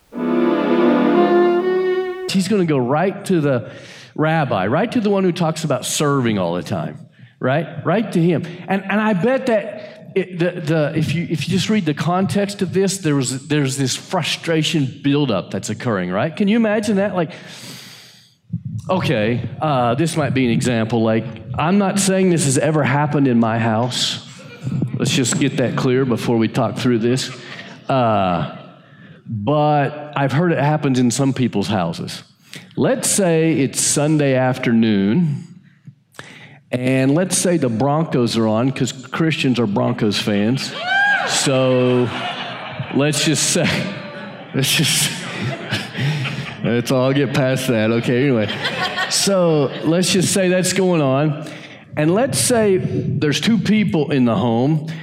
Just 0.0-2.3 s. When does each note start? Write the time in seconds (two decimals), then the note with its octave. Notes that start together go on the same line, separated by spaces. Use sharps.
0.15 F3 G#3 B3 D4 E4
1.12 F4
1.62 F#4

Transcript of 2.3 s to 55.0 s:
She's going to go right to the rabbi, right to the one who talks about serving all the time, right? Right to him. And, and I bet that it, the, the, if, you, if you just read the context of this, there was, there's this frustration buildup that's occurring, right? Can you imagine that? Like, okay, uh, this might be an example. Like, I'm not saying this has ever happened in my house. Let's just get that clear before we talk through this. Uh, but I've heard it happens in some people's houses. Let's say it's Sunday afternoon, and let's say the Broncos are on because Christians are Broncos fans. So let's just say, let's just, let's all get past that. Okay, anyway. So let's just say that's going on. And let's say there's two people in the home.